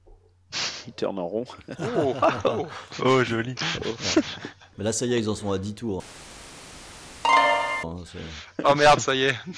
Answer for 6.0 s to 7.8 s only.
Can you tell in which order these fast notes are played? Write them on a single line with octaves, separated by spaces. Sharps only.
A#5 C6 F5 D5